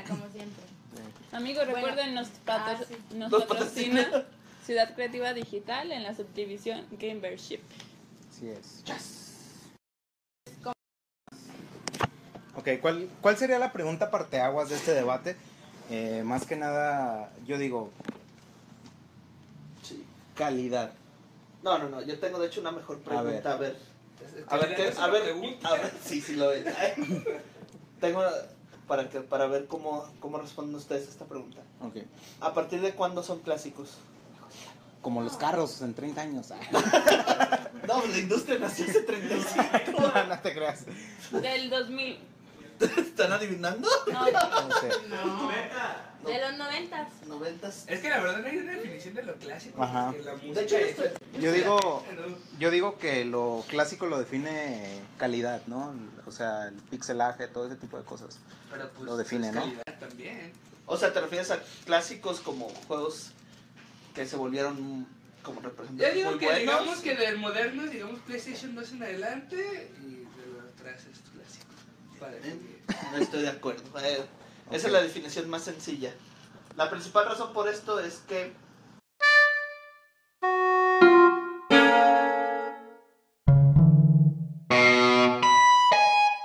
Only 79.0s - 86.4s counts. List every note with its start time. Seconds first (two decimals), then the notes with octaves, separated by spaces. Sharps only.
79.22 D5
80.43 F#4
81.01 F4
81.70 A#3 C#4 A4
83.48 C#3
83.76 D3 E3
84.71 B2
85.43 B5
85.93 G#5